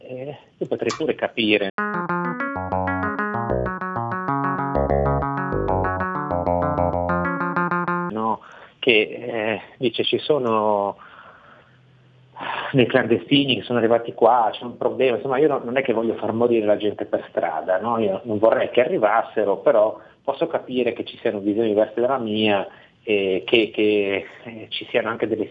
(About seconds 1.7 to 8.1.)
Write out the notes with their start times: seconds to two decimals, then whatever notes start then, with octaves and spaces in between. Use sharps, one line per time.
1.78 G#3
1.94 F3
2.09 F3
2.25 B3
2.40 C#4
2.56 F#2
2.72 F#2
2.87 C#4
3.03 G#3
3.19 G#3
3.34 A#2
3.50 B1
3.66 F#3
3.81 F#3
3.96 A#2
4.12 F#3
4.28 C#3
4.44 F#3
4.58 C#3
4.75 C#2
4.90 C#2
5.06 C#3
5.22 C#3
5.37 F#3
5.52 G1
5.68 F#2
5.84 F#3
6.00 F#3
6.15 D3
6.31 F2
6.46 F2
6.62 D3
6.78 F2
6.93 F2
7.09 F3
7.25 C#4
7.40 F3
7.56 F3
7.71 F3
7.88 F3